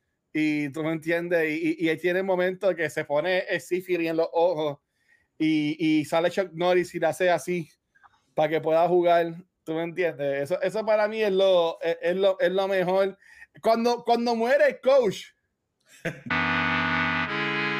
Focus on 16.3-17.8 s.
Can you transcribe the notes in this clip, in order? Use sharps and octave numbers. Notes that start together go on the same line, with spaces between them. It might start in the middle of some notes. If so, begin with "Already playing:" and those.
Already playing: F#2 E3 B3 D4
D3 G#3 C#4 E4 G#4